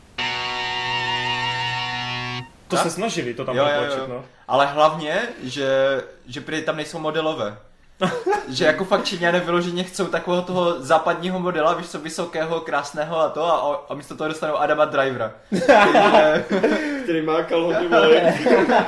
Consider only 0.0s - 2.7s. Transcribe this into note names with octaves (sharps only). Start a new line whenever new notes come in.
B2 A#5